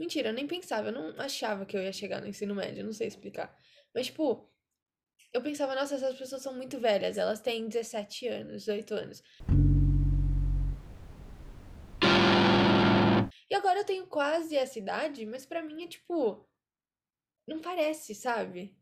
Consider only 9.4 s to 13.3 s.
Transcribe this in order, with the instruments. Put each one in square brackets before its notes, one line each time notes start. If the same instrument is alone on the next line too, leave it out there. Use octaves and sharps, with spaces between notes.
[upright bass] F#1 D4
[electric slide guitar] A2 G3 C#4 F4